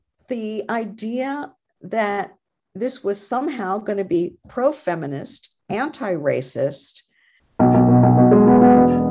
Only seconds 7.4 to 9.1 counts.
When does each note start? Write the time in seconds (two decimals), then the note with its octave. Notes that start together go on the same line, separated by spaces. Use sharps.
7.59 B1
7.74 B1
7.88 B2
8.03 B1
8.17 B2
8.31 G#3
8.47 B3
8.61 B3
8.75 E1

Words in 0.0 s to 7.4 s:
the idea that this was somehow going to be pro feminist, anti racist,